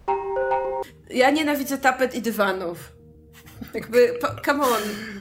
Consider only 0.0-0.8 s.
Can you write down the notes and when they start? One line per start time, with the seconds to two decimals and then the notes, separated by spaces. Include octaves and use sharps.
0.08 G4 G5 A#5
0.36 C5
0.51 G5 A#5
0.65 G4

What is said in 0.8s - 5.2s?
Ja nienawidzę tapet i dywanów. Jakby, come on.